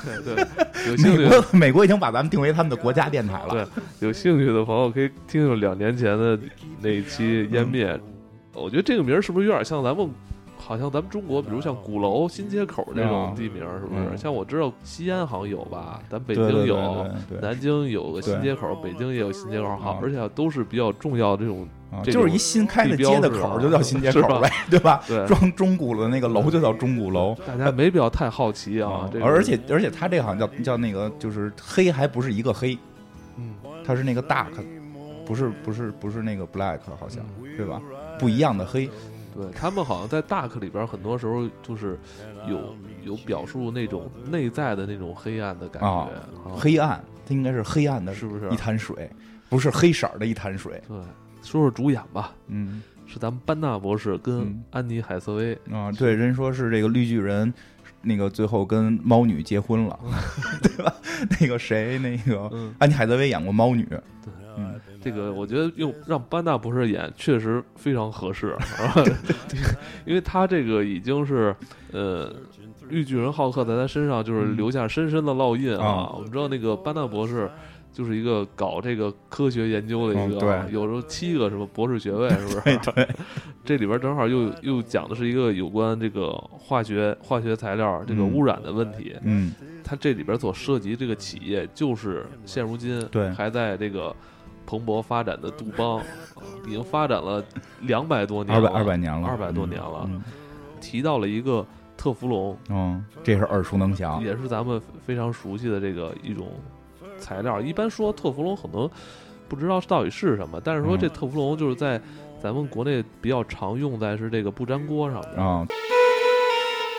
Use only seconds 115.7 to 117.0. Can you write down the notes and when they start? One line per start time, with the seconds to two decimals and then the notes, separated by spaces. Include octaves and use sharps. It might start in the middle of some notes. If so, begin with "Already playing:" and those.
Already playing: A4 A#4
115.90 B4
116.19 A4 B4
116.50 A#4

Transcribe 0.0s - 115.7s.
对，美国美国已经把咱们定为他们的国家电台了。对，有兴趣的朋友可以听听两年前的那一期湮灭。我觉得这个名儿是不是有点像咱们？好像咱们中国，比如像鼓楼、新街口这种地名，是不是？像我知道西安好像有吧，咱北京有，南京有个新街口，北京也有新街口，好，而且都是比较重要的这种，就是一新开的街的口就叫新街口呗， 对吧？装钟鼓的那个楼就叫钟鼓楼， 大家没必要太好奇啊。而且而且它这好像叫叫那个，就是黑还不是一个黑，嗯，它是那个 dark，不是不是不是那个 black，好像 对吧？不一样的黑。对他们好像在大课里边，很多时候就是有有表述那种内在的那种黑暗的感觉。黑暗，它应该是黑暗的，是不是？一滩水，不是黑色的一滩水。对，说说主演吧。嗯，是咱们班纳博士跟安妮海瑟薇啊。对，人说是这个绿巨人，那个最后跟猫女结婚了，对吧？那个谁，那个安妮海瑟薇演过猫女。对。这个我觉得用让班纳博士演确实非常合适，因为他这个已经是呃绿巨人浩克在他身上就是留下深深的烙印啊。我们知道那个班纳博士就是一个搞这个科学研究的一个，有时候七个什么博士学位是不是？对，这里边正好又又讲的是一个有关这个化学化学材料这个污染的问题。嗯，他这里边所涉及这个企业就是现如今对还在这个。蓬勃发展的杜邦，已经发展了两百多年，二百二百年了，二百多年了。提到了一个特氟龙，嗯，这是耳熟能详，也是咱们非常熟悉的这个一种材料。一般说特氟龙，很多不知道到底是什么，但是说这特氟龙就是在咱们国内比较常用在是这个不粘锅上面啊。